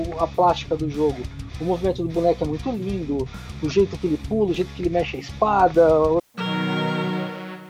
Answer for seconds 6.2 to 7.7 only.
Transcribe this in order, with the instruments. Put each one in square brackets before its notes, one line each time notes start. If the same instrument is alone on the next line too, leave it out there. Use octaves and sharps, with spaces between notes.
[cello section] B2 D#3 [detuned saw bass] F#3 [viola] A#4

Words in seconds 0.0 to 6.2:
a plástica do jogo, o movimento do boneco é muito lindo, o jeito que ele pula, o jeito que ele mexe a espada,